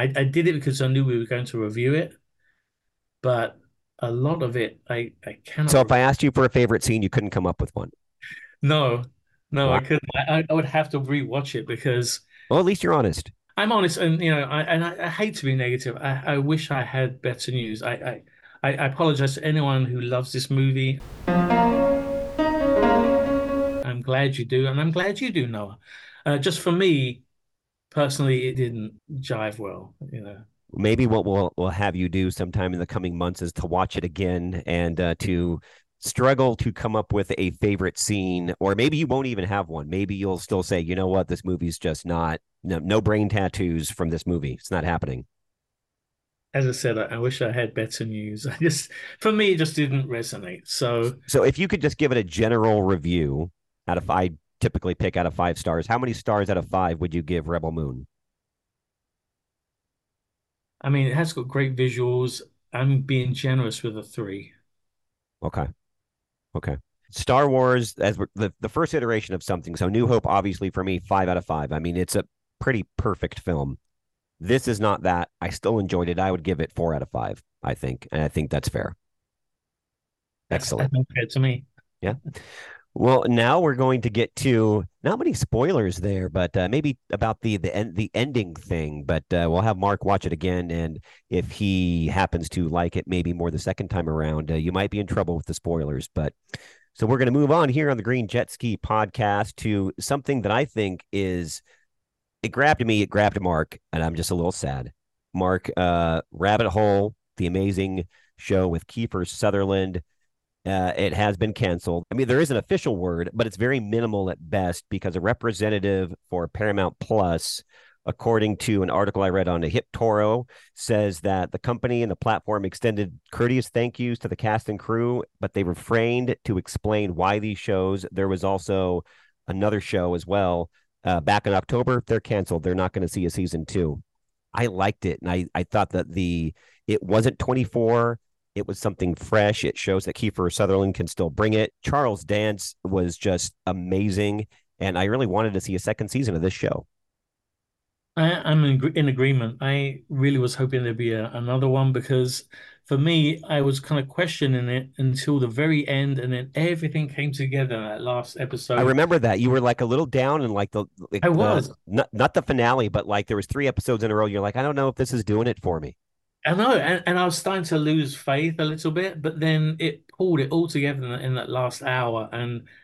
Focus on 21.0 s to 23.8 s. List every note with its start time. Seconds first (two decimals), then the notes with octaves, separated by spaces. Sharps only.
21.27 F3
21.50 A#3
21.71 C#4
22.39 D#4
22.61 C#4
22.76 G#3
22.83 A#3
23.04 C#4
23.26 C#4
23.49 C#4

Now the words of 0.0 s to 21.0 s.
I, I did it because I knew we were going to review it, but a lot of it I, I cannot. So if I asked you for a favorite scene, you couldn't come up with one. No, no, wow. I couldn't. I, I would have to rewatch it because. Well, at least you're honest. I'm honest, and you know, I, and I, I hate to be negative. I, I, wish I had better news. I, I, I apologize to anyone who loves this movie.